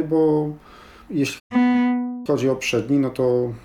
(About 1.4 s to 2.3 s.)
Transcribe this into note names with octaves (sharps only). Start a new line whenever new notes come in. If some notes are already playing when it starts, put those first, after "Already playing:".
B3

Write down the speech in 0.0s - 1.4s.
bo jeśli